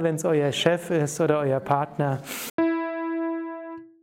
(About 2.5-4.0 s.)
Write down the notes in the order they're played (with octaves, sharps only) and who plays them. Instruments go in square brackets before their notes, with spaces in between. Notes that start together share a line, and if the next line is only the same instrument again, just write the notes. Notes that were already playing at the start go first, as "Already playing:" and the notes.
[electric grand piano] E4